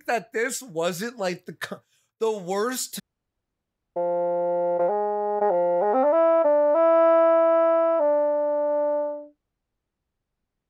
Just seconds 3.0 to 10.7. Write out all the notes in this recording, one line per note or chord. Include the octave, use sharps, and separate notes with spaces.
F3
F3
G#3
G#3
F3
G#3
C4
D4
E4
D4
E4
D4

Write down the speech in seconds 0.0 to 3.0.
that this wasn't like the the worst